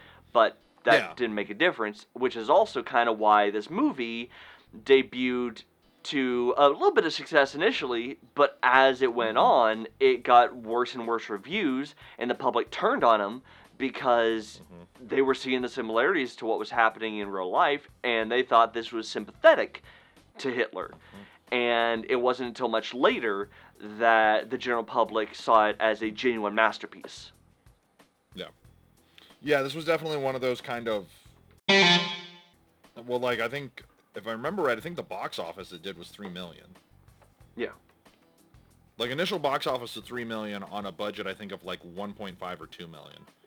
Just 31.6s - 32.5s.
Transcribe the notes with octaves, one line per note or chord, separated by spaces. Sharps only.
G3
F3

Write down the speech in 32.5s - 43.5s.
well, like I think if I remember right, I think the box office it did was three million. Yeah. Like initial box office of three million on a budget I think of like one point five or two million.